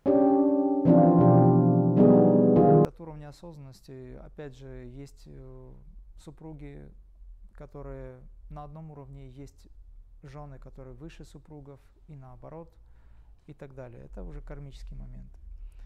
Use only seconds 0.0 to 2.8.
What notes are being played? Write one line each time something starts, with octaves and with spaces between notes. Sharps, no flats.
C#4 D4 G4
E3 F3 C4 D4 E4 F4
B2 G4
F#3 G3 B3 D#4 F#4 G#4
D#3 F4 G#4